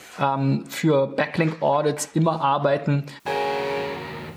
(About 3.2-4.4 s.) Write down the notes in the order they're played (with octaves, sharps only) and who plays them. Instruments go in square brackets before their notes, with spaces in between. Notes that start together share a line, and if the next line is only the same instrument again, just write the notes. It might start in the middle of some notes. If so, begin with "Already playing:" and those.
[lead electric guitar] D#2 F#4 [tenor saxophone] C#3 [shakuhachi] A#4 [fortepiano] G#5